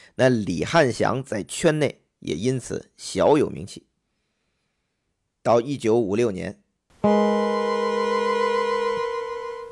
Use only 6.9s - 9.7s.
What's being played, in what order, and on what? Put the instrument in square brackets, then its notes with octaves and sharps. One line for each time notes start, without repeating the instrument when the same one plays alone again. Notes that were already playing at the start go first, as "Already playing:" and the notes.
[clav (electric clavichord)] G#3 [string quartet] A#4 B4 C6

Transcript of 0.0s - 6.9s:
那李汉祥在圈内也因此小有名气。到一九五六年，